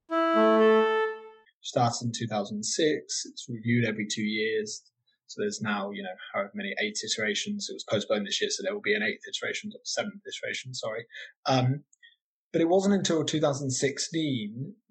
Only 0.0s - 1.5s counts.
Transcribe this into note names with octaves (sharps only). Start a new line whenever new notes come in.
E4
A3
A4